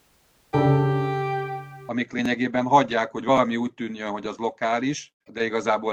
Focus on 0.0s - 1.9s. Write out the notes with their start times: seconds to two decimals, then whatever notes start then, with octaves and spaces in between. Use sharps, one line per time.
0.54 C#3 D4 G4 A4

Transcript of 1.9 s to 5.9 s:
amik lényegében hagyják, hogy valami úgy tűnjön, hogy az lokális, de igazából